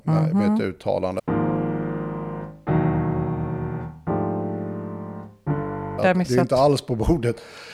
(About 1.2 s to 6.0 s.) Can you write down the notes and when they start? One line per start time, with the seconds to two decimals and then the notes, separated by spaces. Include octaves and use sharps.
1.28 G#1 G#2 F3 A#3
2.67 E1 D#2 D#3 F#3
4.07 G#2 F3 A3 D4 G4
5.47 G1 G2 D3